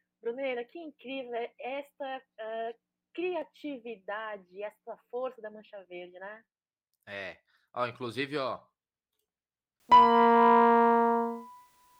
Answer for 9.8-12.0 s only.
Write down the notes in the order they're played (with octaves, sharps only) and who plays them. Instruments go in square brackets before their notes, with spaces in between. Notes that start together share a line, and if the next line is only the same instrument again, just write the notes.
[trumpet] A#3 [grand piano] B5